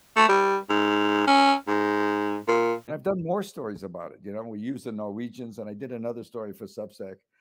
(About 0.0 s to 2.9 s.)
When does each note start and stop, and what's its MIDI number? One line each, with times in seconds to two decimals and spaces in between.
0.16 0.25 57
0.29 0.57 55
0.70 1.26 44
1.27 1.53 61
1.68 2.37 44
2.48 2.73 46